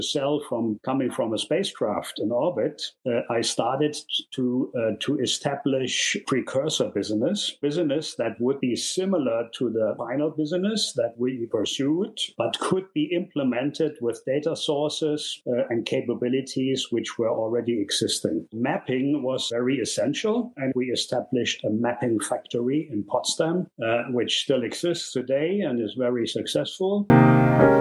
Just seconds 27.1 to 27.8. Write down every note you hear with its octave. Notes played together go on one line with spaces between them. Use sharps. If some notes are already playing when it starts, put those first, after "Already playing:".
Already playing: C3 D#3 A#3 D#4
G#3 C#4 G4 A#4